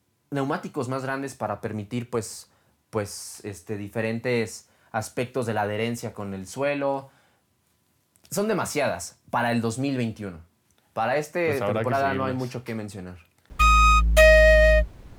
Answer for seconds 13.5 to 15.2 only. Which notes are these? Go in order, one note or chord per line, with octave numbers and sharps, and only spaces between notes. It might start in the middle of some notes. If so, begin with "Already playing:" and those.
A1 D#6
D#5